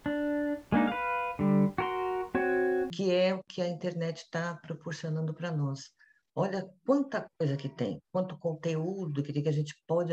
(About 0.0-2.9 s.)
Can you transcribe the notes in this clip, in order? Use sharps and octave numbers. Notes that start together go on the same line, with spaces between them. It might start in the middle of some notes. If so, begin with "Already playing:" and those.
D4
G#3 A#3 D4 D#4
B4 F5
D3 G3
F#4 A#4 C6
C4 F#4 C#5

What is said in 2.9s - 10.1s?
que é o que a internet está proporcionando para nós. Olha quanta coisa que tem, quanto conteúdo que, que a gente pode